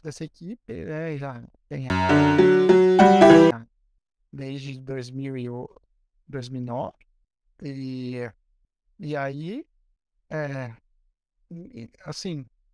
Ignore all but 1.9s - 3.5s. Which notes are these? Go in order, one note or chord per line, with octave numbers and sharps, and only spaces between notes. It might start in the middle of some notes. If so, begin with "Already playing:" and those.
Already playing: F#2
D3
F#3
F#3
G3 F#4
E4 G4
E3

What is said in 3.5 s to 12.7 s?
a, desde 2000 e o- 2009. E, e aí, é, assim,